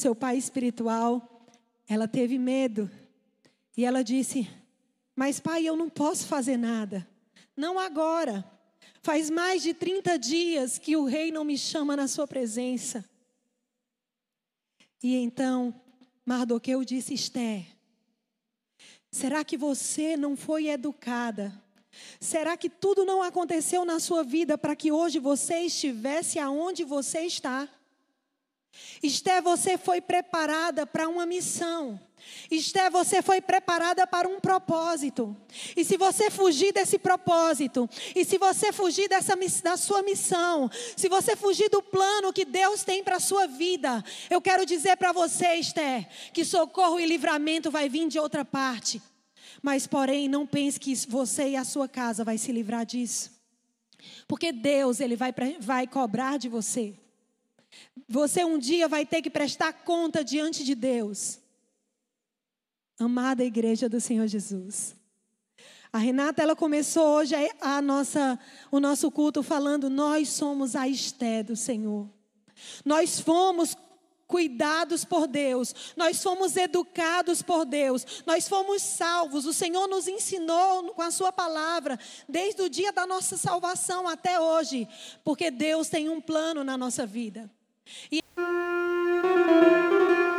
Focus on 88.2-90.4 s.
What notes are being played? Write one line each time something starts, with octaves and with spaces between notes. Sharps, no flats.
F4
F#4
F4
E4
F4
G4
F#4
F4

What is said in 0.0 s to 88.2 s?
seu pai espiritual, ela teve medo. E ela disse: Mas pai, eu não posso fazer nada. Não agora. Faz mais de 30 dias que o rei não me chama na sua presença. E então Mardoqueu disse: Esther, será que você não foi educada? Será que tudo não aconteceu na sua vida para que hoje você estivesse aonde você está? Esté, você foi preparada para uma missão. Esté, você foi preparada para um propósito. E se você fugir desse propósito, e se você fugir dessa, da sua missão, se você fugir do plano que Deus tem para a sua vida, eu quero dizer para você, Esté, que socorro e livramento vai vir de outra parte. Mas, porém, não pense que você e a sua casa vai se livrar disso. Porque Deus, Ele vai, vai cobrar de você. Você um dia vai ter que prestar conta diante de Deus. Amada igreja do Senhor Jesus. A Renata, ela começou hoje a nossa, o nosso culto falando: Nós somos a Esté do Senhor. Nós fomos cuidados por Deus, nós fomos educados por Deus, nós fomos salvos. O Senhor nos ensinou com a Sua palavra, desde o dia da nossa salvação até hoje, porque Deus tem um plano na nossa vida. E